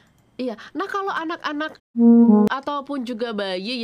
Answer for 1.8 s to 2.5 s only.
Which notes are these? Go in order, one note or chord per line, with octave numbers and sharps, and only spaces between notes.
A#3
G#3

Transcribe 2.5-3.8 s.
ataupun juga bayi